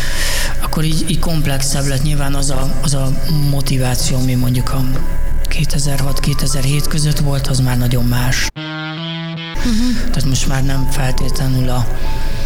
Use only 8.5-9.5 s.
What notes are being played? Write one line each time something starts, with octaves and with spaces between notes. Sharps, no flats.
D#3
E3
E3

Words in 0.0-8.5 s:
akkor így, így komplexebb lett nyilván az a, az a motiváció, ami mondjuk a 2006-2007 között volt, az már nagyon más.